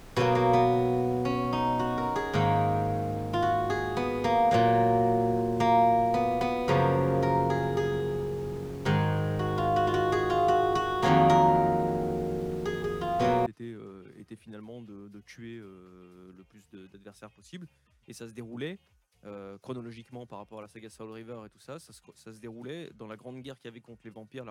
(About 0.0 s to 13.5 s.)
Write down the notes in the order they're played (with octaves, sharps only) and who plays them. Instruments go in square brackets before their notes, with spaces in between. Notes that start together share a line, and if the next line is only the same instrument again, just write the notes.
[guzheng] B2 F#3 A#3 B3
A#3
B3
C#4
D#4
F#4
A#4
G#4
G#2 D#3 A#3
F4
F#4
G#4
B3
A#3
A#2 F#3 A#3
A#3
B3
B3
F#2 C#3 F3 A#3
A#4
G#4
G#4
G#2 D#3 G#3
F#4
F4
F#4
F4
F#4
G#4
F4
F#4
F#4
F2 D#3 F#3 A#3 G#4
A#4
G#4
G#4
F4
B2 F#3 A#3 B3